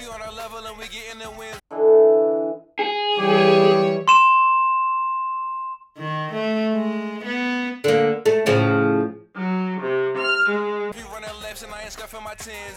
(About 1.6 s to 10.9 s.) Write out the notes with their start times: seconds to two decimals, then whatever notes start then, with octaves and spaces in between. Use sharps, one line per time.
1.71 D3 E3 E4 D#5
2.79 G#4
3.17 E3 G3 G4 C#5
4.08 C6 E7
5.98 D#3
6.33 A3
6.74 G#3
7.25 B3
7.84 D3 A#3
8.26 A3
8.46 A2 C#3 F3
9.35 F#3
9.80 C3
10.16 F6
10.49 G#3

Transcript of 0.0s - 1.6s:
We on our level and we getting the wins.